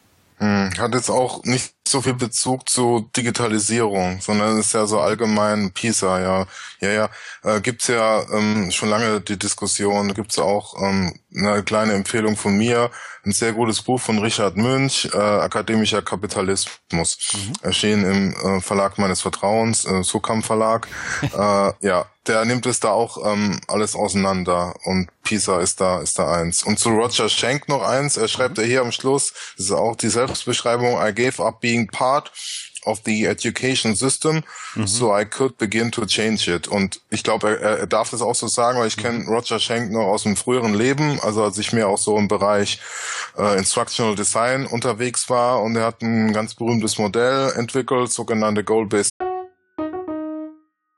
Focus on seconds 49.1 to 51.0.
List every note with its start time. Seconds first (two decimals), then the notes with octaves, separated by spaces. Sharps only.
49.20 F#4
49.78 D#4
49.93 F#4
50.08 D#4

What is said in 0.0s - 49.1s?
Mhm. Hat jetzt auch nicht so viel Bezug zu Digitalisierung, sondern es ist ja so allgemein PISA, ja. Ja, ja. Äh, gibt's ja ähm, schon lange die Diskussion, gibt's auch ähm, eine kleine Empfehlung von mir, ein sehr gutes Buch von Richard Münch, äh, Akademischer Kapitalismus, mhm. erschienen im äh, Verlag meines Vertrauens, äh, Sukam Verlag. äh, ja, der nimmt es da auch ähm, alles auseinander und Pisa ist da ist da eins. Und zu Roger Schenk noch eins, er schreibt mhm. ja hier am Schluss, das ist auch die Selbstbeschreibung, I gave up being part of the education system, mhm. so I could begin to change it. Und ich glaube, er, er darf das auch so sagen, weil ich mhm. kenne Roger Schenk noch aus dem früheren Leben, also als ich mehr auch so im Bereich äh, Instructional Design unterwegs war und er hat ein ganz berühmtes Modell entwickelt, sogenannte Goal-Based